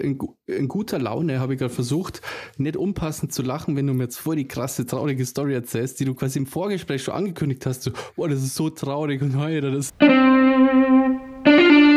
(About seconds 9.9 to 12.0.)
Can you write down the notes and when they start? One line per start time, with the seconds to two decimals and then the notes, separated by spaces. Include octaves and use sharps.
10.02 D4
10.09 C4
11.47 D4
11.58 F4
11.70 D4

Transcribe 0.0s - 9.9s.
in, in guter Laune, habe ich gerade versucht, nicht unpassend zu lachen, wenn du mir jetzt voll die krasse, traurige Story erzählst, die du quasi im Vorgespräch schon angekündigt hast. So, boah, das ist so traurig und Alter, das